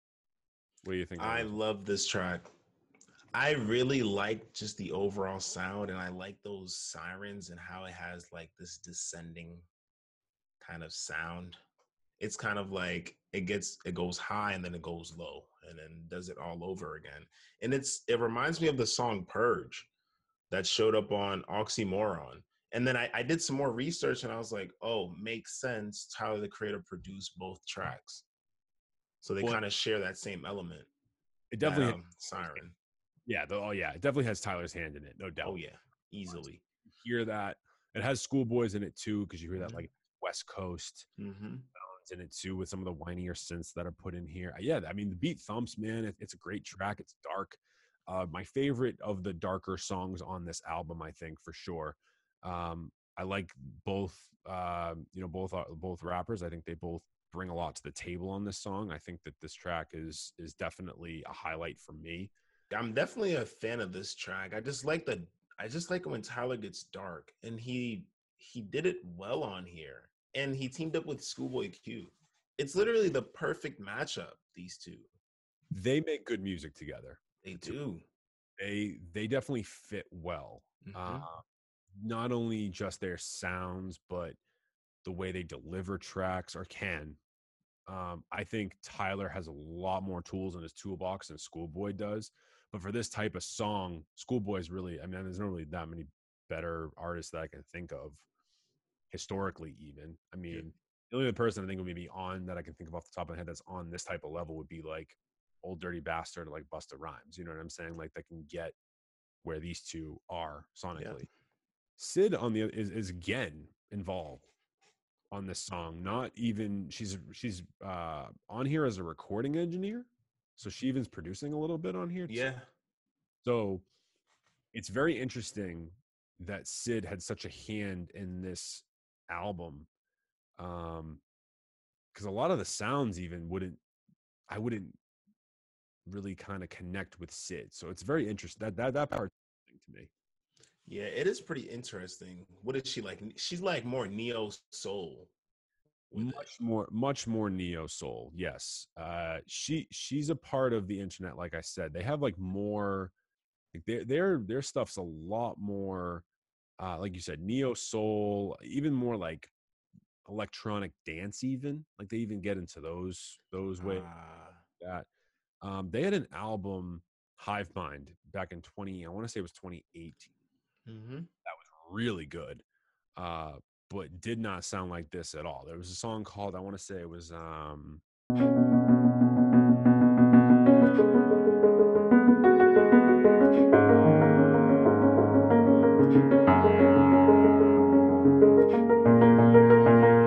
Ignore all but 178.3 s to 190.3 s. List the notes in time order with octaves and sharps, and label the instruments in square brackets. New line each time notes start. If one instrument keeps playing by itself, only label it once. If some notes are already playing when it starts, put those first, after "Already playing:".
Already playing: [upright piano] B2
C#4
B2
B2
B2
B2
B2
B2
B2
B2
B2
B2
B2
B2
B2
C#4
B3
G#3
B3
G#3
G#3
G#3
G#3
G#3
B3
B3
F#4
F#4
G#3
B3
F#4
G#3
C#4
C#4
G#2
A#3
D#3
A#3
C#4
A#3
C#4
G#2
C#4
G#2
C#4
A#3
C#4
A#3
C#3
C#3
C#4
F#2
G#3
C#4
C#3
C#4
G#3
G#3
G#3
F#2
C#4
F#2
C#3
G#3
A#4
A#3
A#4
A#2
A#3
A#2
A#4
A#4
A#2
A#3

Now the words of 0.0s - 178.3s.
What do you think? I love this track. I really like just the overall sound, and I like those sirens and how it has like this descending kind of sound. It's kind of like it gets it goes high and then it goes low and then does it all over again. And it's it reminds me of the song Purge that showed up on Oxymoron. And then I, I did some more research and I was like, oh, makes sense. Tyler the Creator produced both tracks. So they Well- kind of share that same element. it definitely, that, um, siren. yeah. The, oh yeah, it definitely has Tyler's hand in it, no doubt. Oh yeah, easily. You hear that? It has Schoolboys in it too, because you hear that Mhm. like West Coast. hmm sounds in it too with some of the whinier synths that are put in here. Yeah, I mean the beat thumps, man. It, it's a great track. It's dark. Uh, my favorite of the darker songs on this album, I think for sure. Um, I like both, um, you know, both uh, both rappers. I think they both bring a lot to the table on this song. I think that this track is is definitely a highlight for me. I'm definitely a fan of this track. I just like the I just like when Tyler gets dark, and he he did it well on here, and he teamed up with Schoolboy Q. It's literally the perfect matchup. These two, They make good music together. They do. They they definitely fit well. Mhm. Uh, not only just their sounds, but the way they deliver tracks or can. Um, I think Tyler has a lot more tools in his toolbox than Schoolboy does. But for this type of song, Schoolboy's really, I mean, there's not really that many better artists that I can think of historically, even. I mean, the only other person I think would be on that I can think of off the top of my head that's on this type of level would be like Ol' Dirty Bastard or like Busta Rhymes. You know what I'm saying? Like that can get where these two are sonically. Syd on the is is again involved on this song. Not even she's she's uh on here as a recording engineer, so she even's producing a little bit on here. too. Yeah, So it's very interesting that Syd had such a hand in this album. Um because a lot of the sounds even wouldn't I wouldn't really kind of connect with Syd. So it's very interesting. That that that part to me. yeah, it is pretty interesting. What is she like? She's like more neo soul. with it. much more much more neo soul yes uh she she's a part of the internet like i said they have like more like their their their stuff's a lot more uh like you said neo soul even more like electronic dance even like they even get into those those ways Ah, that um they had an album hive mind back in 20 i want to say it was 2018 mhm. That was really good, uh, but did not sound like this at all. There was a song called I want to say it was um,